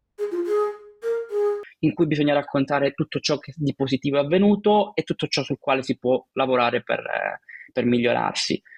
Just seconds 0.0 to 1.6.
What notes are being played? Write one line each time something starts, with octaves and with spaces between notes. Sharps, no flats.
G#4
F4
G#4
A#4
G#4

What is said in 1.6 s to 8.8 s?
in cui bisogna raccontare tutto ciò che di positivo è avvenuto e tutto ciò sul quale si può lavorare per, eh, per migliorarsi.